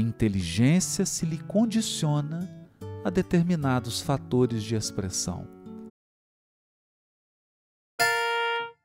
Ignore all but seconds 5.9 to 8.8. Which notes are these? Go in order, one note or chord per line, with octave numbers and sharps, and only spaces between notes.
A#4 F5 A5